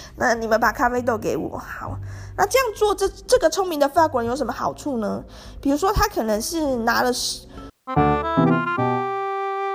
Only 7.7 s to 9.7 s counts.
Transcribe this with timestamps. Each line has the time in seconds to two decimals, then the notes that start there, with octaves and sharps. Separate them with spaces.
7.88 C4
7.96 D2 D4
8.23 E4
8.37 C3 E3 B3
8.46 G4
8.51 F4
8.66 F4
8.78 B2 G4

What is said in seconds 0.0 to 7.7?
那你们把咖啡豆给我。好，那这样做，这这个聪明的法国人有什么好处呢？比如说，他可能是拿了十